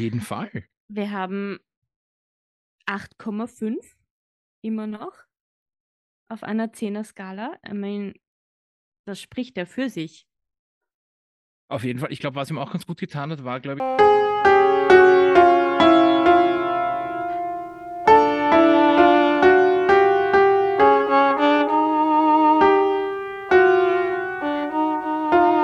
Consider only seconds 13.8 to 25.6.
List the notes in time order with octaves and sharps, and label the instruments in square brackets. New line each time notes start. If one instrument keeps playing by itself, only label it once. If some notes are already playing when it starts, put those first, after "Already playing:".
Already playing: [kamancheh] C4
[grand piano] G#4
[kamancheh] C#4 [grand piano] G4
[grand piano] F#4
F4
E4
F4
[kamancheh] D4 [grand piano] A4
[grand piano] E4
F4
F#4
G4
G4
[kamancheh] C#4 [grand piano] G#4
[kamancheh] C#4
D4
D#4
[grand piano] G4
[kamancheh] F4 [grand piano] F#4
[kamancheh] D4
D#4
D#4
[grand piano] F4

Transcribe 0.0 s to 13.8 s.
jeden Fall. Wir haben 8,5 immer noch auf einer 10er Skala. Ich meine, das spricht ja für sich. Auf jeden Fall. Ich glaube, was ihm auch ganz gut getan hat, war, glaube